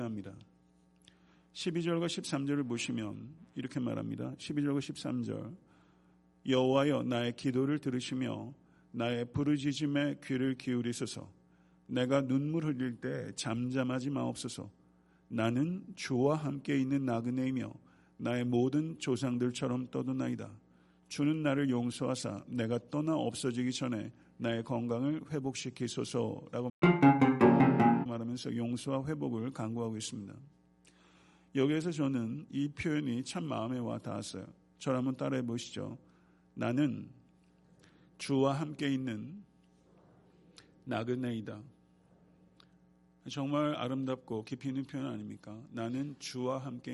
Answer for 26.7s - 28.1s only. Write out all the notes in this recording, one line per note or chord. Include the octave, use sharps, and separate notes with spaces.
F3
C#3
C3
F2 A#2 C#3 G3 A#3 C#4
C3
A#2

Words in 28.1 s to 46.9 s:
말하면서 용서와 회복을 강구하고 있습니다. 여기에서 저는 이 표현이 참 마음에 와 닿았어요. 저를 한번 따라해 보시죠. 나는 주와 함께 있는 나그네이다. 정말 아름답고 깊이 있는 표현 아닙니까? 나는 주와 함께